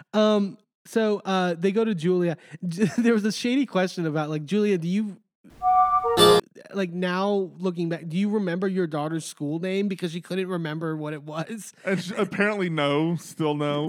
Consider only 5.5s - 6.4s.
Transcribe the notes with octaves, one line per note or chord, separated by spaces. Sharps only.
F#5 D6
A#4 A#5
F3 G#3 G#4 C5 A5 D6